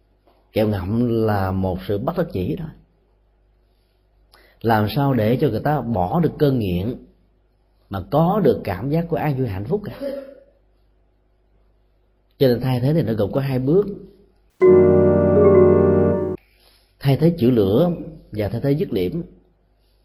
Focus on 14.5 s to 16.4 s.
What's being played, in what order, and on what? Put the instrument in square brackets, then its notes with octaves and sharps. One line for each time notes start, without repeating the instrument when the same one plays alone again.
[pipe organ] F#2 D#3 G3 A#3 D4 [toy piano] F#4
[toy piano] G#4
G4
F#4